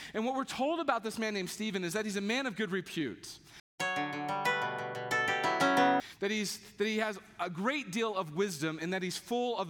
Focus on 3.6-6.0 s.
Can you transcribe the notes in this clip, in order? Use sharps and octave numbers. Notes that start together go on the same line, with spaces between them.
F#3 C#5
D3
D3
G3
A3 B4
B2
B2
B2
B2 A4
B2 G4
F#3 E4
F#3 C#4
C#3 B3